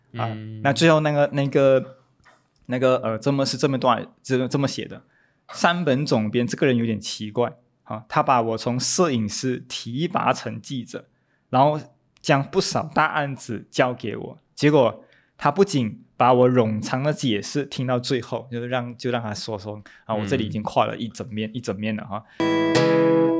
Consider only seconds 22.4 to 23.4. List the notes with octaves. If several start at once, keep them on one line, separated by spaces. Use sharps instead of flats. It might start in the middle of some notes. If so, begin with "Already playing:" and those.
Already playing: A2 E3 G#3 E4
C#3 E3 G#3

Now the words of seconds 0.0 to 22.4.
啊，那最后那个那个。那个呃，这么是这么段，这这么写的。三本总编这个人有点奇怪啊，他把我从摄影师提拔成记者，然后将不少大案子交给我。结果他不仅把我冗长的解释听到最后，就是让就让他说说啊，我这里已经跨了一整面一整面了哈